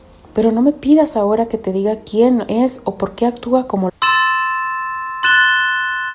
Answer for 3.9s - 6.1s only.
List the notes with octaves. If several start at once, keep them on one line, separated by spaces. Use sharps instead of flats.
C6 E6 A6 E7
C6 F#6 A6 E7 G7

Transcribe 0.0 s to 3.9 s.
Pero no me pidas ahora que te diga quién es o por qué actúa como